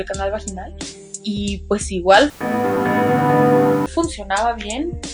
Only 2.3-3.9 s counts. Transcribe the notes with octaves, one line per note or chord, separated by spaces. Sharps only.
A1 B3
G2
B3
A1
D3 B3
A1
G2